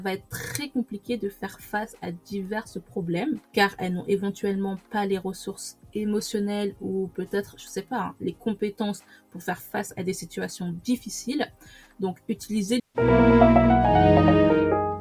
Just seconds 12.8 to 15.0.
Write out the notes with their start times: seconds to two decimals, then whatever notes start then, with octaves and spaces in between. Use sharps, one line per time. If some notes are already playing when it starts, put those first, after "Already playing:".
12.98 B1 B2 A#3 E4 A#4
13.08 A#4
13.19 A#4
13.30 A#4
13.41 E5
13.56 E5
13.70 F#5
13.85 F#2 E3 G#3 D#4 G#5
13.95 F#5
14.17 D#5
14.28 D#5
14.50 A#4
14.71 G#4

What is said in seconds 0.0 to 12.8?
va être très compliqué de faire face à divers problèmes, car elles n'ont éventuellement pas les ressources émotionnelles ou peut-être, je sais pas, hein, les compétences pour faire face à des situations difficiles. Donc, utiliser